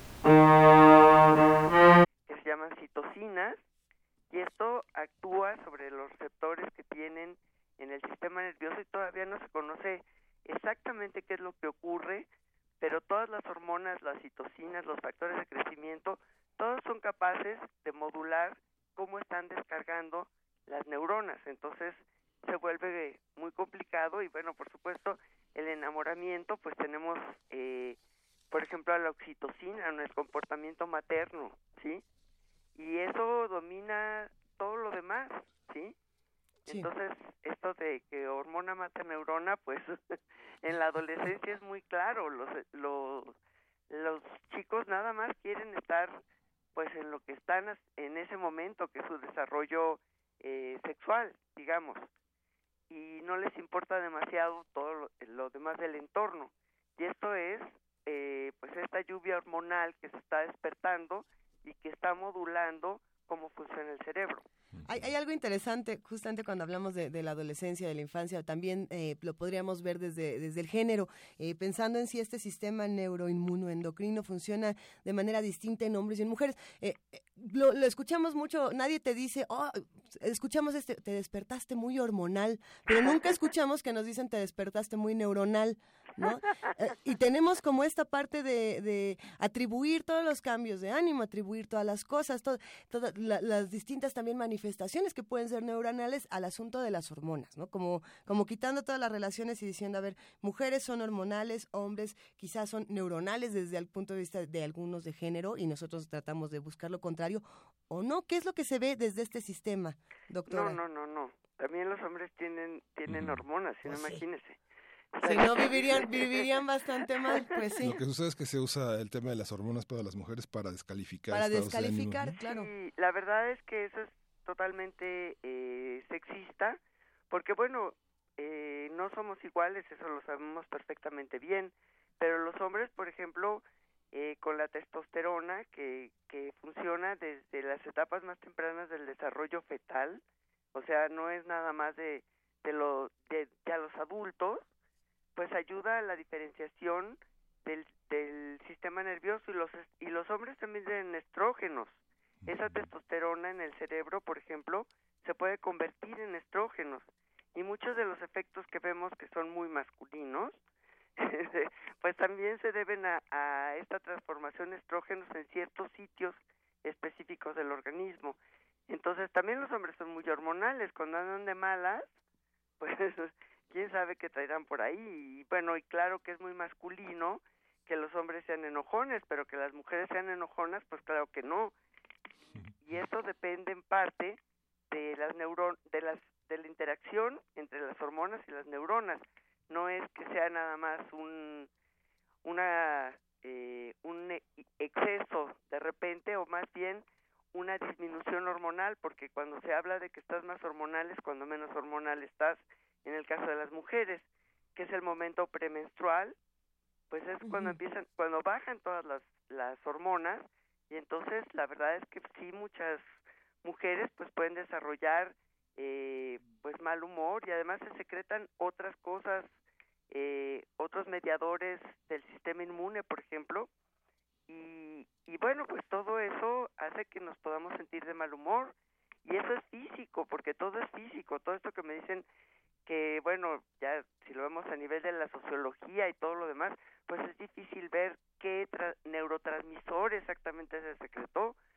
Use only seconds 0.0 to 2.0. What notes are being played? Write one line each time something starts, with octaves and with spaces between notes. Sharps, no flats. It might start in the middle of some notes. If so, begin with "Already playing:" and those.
D#3
D#3
F3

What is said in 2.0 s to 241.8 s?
que se llaman citocinas y esto actúa sobre los receptores que tienen en el sistema nervioso y todavía no se conoce exactamente qué es lo que ocurre, pero todas las hormonas, las citocinas, los factores de crecimiento, todos son capaces de modular cómo están descargando las neuronas. Entonces se vuelve muy complicado y bueno, por supuesto, el enamoramiento, pues tenemos, eh, por ejemplo, a la oxitocina, el comportamiento materno, ¿sí? Y eso domina todo lo demás, ¿sí? Entonces, esto de que hormona mata neurona, pues en la adolescencia es muy claro, los, los, los chicos nada más quieren estar pues en lo que están en ese momento, que es su desarrollo eh, sexual, digamos, y no les importa demasiado todo lo, lo demás del entorno. Y esto es eh, pues esta lluvia hormonal que se está despertando y que está modulando cómo funciona el cerebro. Hay, hay, algo interesante, justamente cuando hablamos de, la adolescencia, de la infancia, también eh, lo podríamos ver desde, desde el género, eh, pensando en si este sistema neuroinmunoendocrino funciona de manera distinta en hombres y en mujeres. Eh, lo, lo, escuchamos mucho, nadie te dice, oh, escuchamos este, te despertaste muy hormonal, pero nunca escuchamos que nos dicen te despertaste muy neuronal. ¿no? Eh, y tenemos como esta parte de, de, atribuir todos los cambios de ánimo, atribuir todas las cosas, todas las distintas también manifestaciones que pueden ser neuronales al asunto de las hormonas, ¿no? Como, como quitando todas las relaciones y diciendo, a ver, mujeres son hormonales, hombres quizás son neuronales desde el punto de vista de algunos de género y nosotros tratamos de buscar lo contrario, o no, ¿qué es lo que se ve desde este sistema, doctora? No, no, no, no. También los hombres tienen, tienen hormonas, pues imagínese. Si no, vivirían, vivirían bastante mal, pues sí. Lo que sucede es que se usa el tema de las hormonas para las mujeres para descalificar. Para descalificar, claro. Y la verdad es que eso es totalmente eh, sexista, porque bueno, eh, no somos iguales, eso lo sabemos perfectamente bien, pero los hombres, por ejemplo, eh, con la testosterona, que, que funciona desde las etapas más tempranas del desarrollo fetal, o sea, no es nada más de de, lo, de, a los adultos, pues ayuda a la diferenciación del, del sistema nervioso y los, y los hombres también tienen estrógenos. Esa testosterona en el cerebro, por ejemplo, se puede convertir en estrógenos y muchos de los efectos que vemos que son muy masculinos, pues también se deben a, a esta transformación de estrógenos en ciertos sitios específicos del organismo. Entonces también los hombres son muy hormonales, cuando andan de malas, pues quién sabe qué traerán por ahí. Y bueno, y claro que es muy masculino que los hombres sean enojones, pero que las mujeres sean enojonas, pues claro que no. Y eso depende en parte de las neuron de las de la interacción entre las hormonas y las neuronas. No es que sea nada más un una eh, un exceso de repente o más bien una disminución hormonal, porque cuando se habla de que estás más hormonal es cuando menos hormonal estás, en el caso de las mujeres, que es el momento premenstrual, pues es cuando empiezan, cuando bajan todas las, las hormonas, y entonces la verdad es que sí muchas mujeres pues pueden desarrollar eh, pues mal humor y además se secretan otras cosas, eh, otros mediadores del sistema inmune, por ejemplo, y, y bueno, pues todo eso hace que nos podamos sentir de mal humor y eso es físico, porque todo es físico, todo esto que me dicen que bueno, ya si lo vemos a nivel de la sociología y todo lo demás, pues es difícil ver qué neurotransmisor exactamente se secretó,